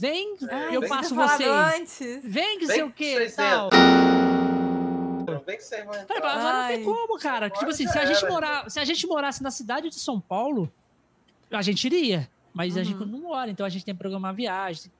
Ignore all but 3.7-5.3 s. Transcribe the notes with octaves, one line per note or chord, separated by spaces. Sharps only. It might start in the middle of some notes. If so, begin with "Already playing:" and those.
A#1 F2 F#3 A#4